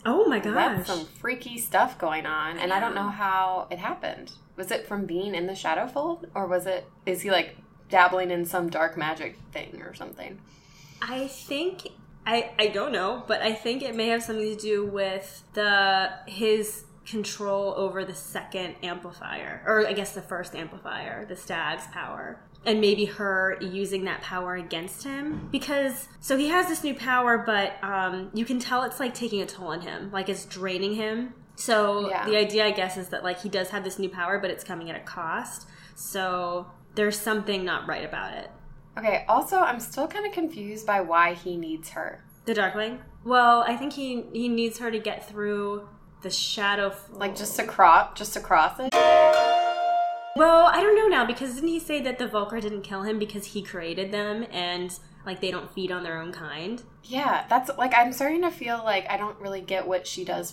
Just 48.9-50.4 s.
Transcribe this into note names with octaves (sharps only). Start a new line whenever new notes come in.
D#4 F4 A#4
F5 F6